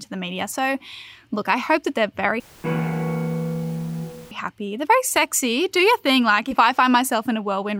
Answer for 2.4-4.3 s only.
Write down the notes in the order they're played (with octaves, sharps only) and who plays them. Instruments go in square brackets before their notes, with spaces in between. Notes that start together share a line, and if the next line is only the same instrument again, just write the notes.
[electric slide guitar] E3 A#3 F#4 B4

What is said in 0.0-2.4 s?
to the media. So, look, I hope that they're very